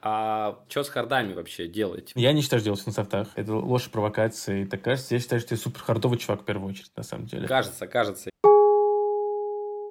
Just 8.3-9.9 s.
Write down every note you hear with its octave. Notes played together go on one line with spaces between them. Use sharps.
G#4 G#5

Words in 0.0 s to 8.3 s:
А что с хардами вообще делать? Я не считаю, что делать на софтах. Это ложь провокации. Так кажется, я считаю, что ты супер хардовый чувак в первую очередь, на самом деле. Кажется, кажется.